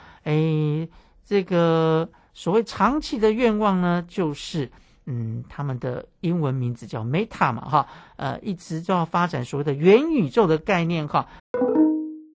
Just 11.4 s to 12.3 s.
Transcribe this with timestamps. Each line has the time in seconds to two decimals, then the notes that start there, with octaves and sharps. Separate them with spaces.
11.54 B4
11.61 C4
11.68 A4
11.75 D#4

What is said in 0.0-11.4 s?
哎，这个所谓长期的愿望呢，就是 嗯，他们的英文名字叫 Meta 嘛哈，呃，一直就要发展所谓的元宇宙的概念哈。